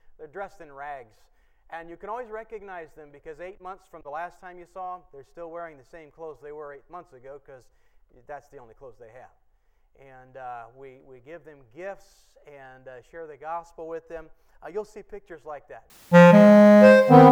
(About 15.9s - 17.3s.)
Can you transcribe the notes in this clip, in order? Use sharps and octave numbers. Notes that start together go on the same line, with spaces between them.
F3
G#3
C5
D#3 B3 C4